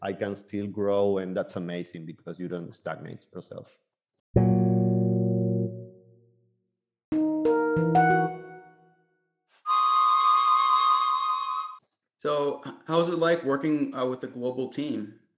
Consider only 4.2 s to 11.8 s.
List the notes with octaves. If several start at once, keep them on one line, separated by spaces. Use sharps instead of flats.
A#2 F#3
D#4
A#4
E3
F#5
F#4
C6 C#6 D#6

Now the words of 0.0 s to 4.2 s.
I can still grow and that's amazing because you don't stagnate yourself